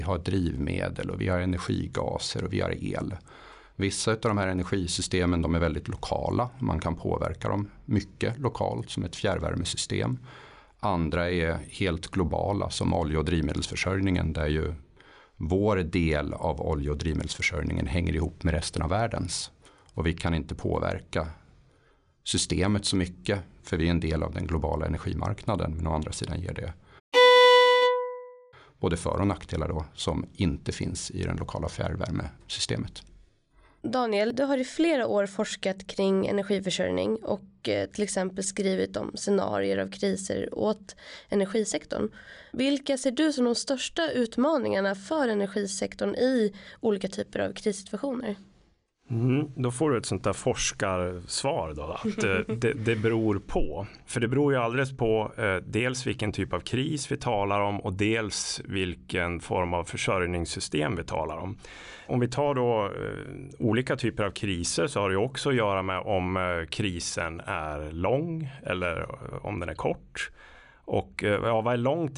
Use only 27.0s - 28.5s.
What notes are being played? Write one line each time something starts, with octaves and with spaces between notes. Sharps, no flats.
B4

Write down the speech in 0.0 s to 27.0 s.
har drivmedel och vi har energigaser och vi har el. Vissa av de här energisystemen de är väldigt lokala. Man kan påverka dem mycket lokalt som ett fjärrvärmesystem. Andra är helt globala som olje och drivmedelsförsörjningen där ju vår del av olje och drivmedelsförsörjningen hänger ihop med resten av världens. Och vi kan inte påverka systemet så mycket. För vi är en del av den globala energimarknaden. Men å andra sidan ger det